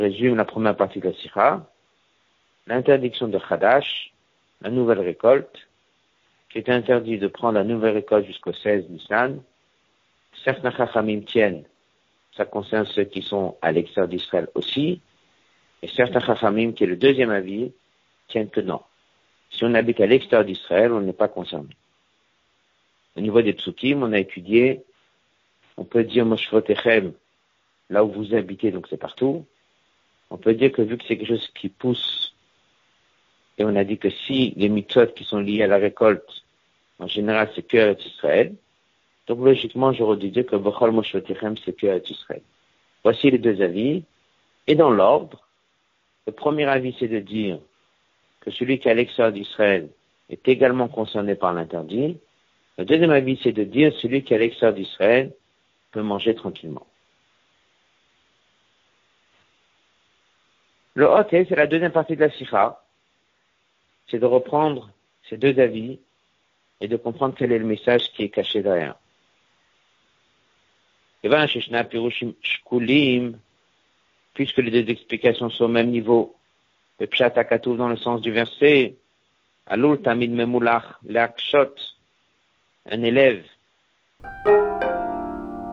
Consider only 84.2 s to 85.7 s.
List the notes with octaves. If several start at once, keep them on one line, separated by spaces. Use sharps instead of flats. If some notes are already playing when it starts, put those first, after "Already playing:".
G5
G3 E4 F4 G#4 D#5 G#5
A#3 D4 C5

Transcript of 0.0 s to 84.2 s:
résume la première partie de la Sikha. L'interdiction de Khadash, la nouvelle récolte, qui est interdit de prendre la nouvelle récolte jusqu'au 16 Nissan. Certains Chachamim tiennent, ça concerne ceux qui sont à l'extérieur d'Israël aussi, et certains Chachamim, qui est le deuxième avis, tiennent que non. Si on habite à l'extérieur d'Israël, on n'est pas concerné. Au niveau des psukim, on a étudié, on peut dire Moshvotechem, là où vous habitez, donc c'est partout. On peut dire que vu que c'est quelque chose qui pousse, et on a dit que si les méthodes qui sont liées à la récolte, en général, c'est que Israël, donc logiquement, j'aurais dû dire que Bechol Moshvotechem, c'est que Israël. Voici les deux avis. Et dans l'ordre, le premier avis, c'est de dire que celui qui est à l'extérieur d'Israël est également concerné par l'interdit. Le deuxième avis, c'est de dire que celui qui est à l'extérieur d'Israël peut manger tranquillement. Le hot, c'est la deuxième partie de la sikha. C'est de reprendre ces deux avis et de comprendre quel est le message qui est caché derrière. Puisque les deux explications sont au même niveau, le pshat akatouf dans le sens du verset, alul tamid memulach leakshot, un élève